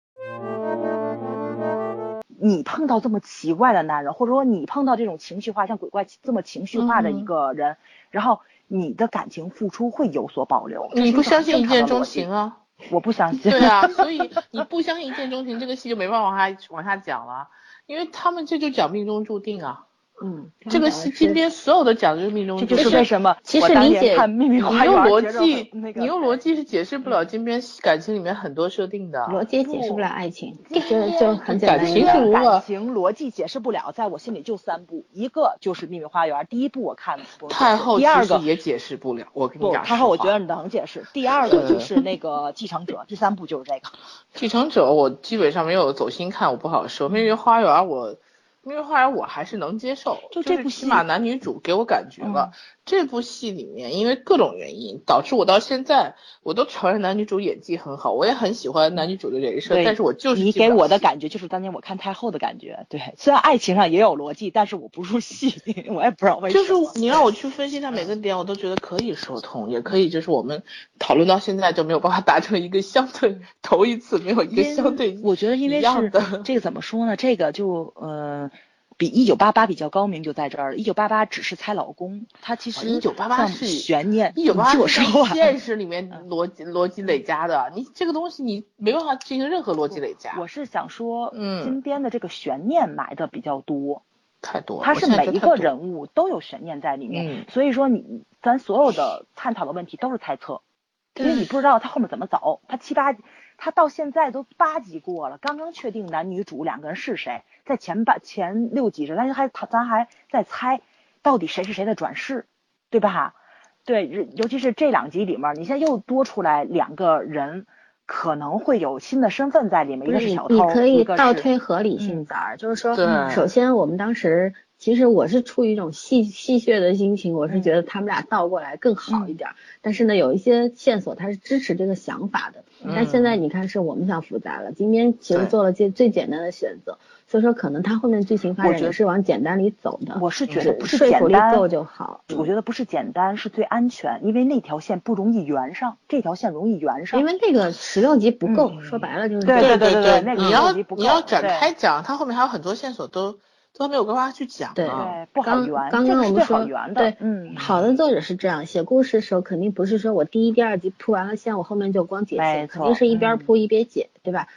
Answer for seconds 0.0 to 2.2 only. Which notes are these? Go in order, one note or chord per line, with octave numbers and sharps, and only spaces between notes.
A#2 C5
A3 G4
A#2 D#4
A3 D#4
A#2 D4
A3 C4
A#2 D4
A3 D#4
A#2 G4
A3 A4